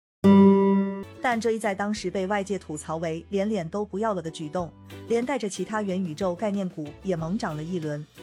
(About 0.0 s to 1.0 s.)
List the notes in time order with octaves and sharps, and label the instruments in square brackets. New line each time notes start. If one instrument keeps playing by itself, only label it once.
[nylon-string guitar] G3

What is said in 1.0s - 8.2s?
但这一在当时被外界吐槽为连脸都不要了的举动，连带着其他元宇宙概念股也猛涨了一轮。